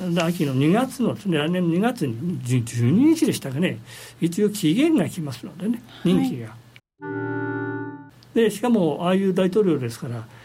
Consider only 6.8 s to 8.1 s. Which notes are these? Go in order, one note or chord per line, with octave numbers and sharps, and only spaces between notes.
A#2 D#3 C#4 D4 G4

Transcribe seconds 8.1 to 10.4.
い、でしかもああいう大統領ですから